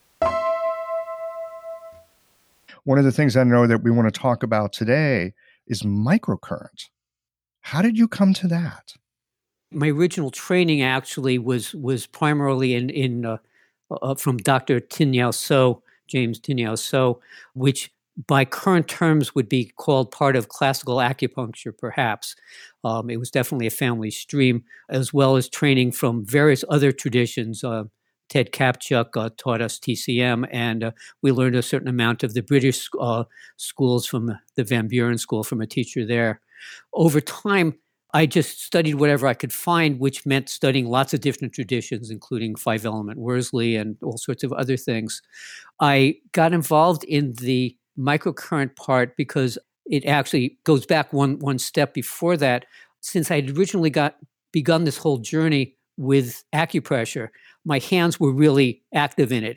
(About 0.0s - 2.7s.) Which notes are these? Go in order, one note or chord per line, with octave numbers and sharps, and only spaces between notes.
E5 C6